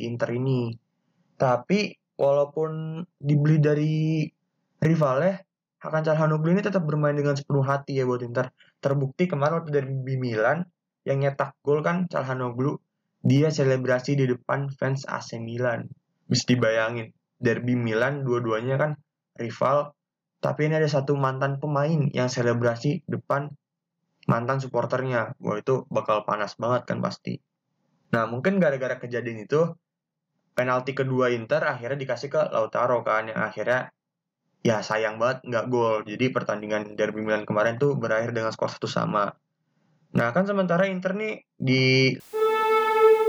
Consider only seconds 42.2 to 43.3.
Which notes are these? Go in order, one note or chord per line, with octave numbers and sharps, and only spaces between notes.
A4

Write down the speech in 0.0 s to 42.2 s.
Inter ini. Tapi walaupun dibeli dari rivalnya, Hakan Calhanoglu ini tetap bermain dengan sepenuh hati ya buat Inter. Terbukti kemarin waktu dari Milan yang nyetak gol kan Calhanoglu, dia selebrasi di depan fans AC Milan. Bisa dibayangin, derby Milan dua-duanya kan rival, tapi ini ada satu mantan pemain yang selebrasi depan mantan supporternya. Wah itu bakal panas banget kan pasti. Nah mungkin gara-gara kejadian itu, penalti kedua Inter akhirnya dikasih ke Lautaro kan, yang akhirnya ya sayang banget nggak gol. Jadi pertandingan derby Milan kemarin tuh berakhir dengan skor satu sama. Nah kan sementara Inter nih di